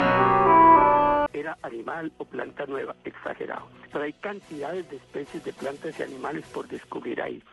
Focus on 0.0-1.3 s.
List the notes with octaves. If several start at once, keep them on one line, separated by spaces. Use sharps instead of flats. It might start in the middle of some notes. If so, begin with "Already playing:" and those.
Already playing: B2 F#3 A#3 C#4 F#4
G4
E4
D4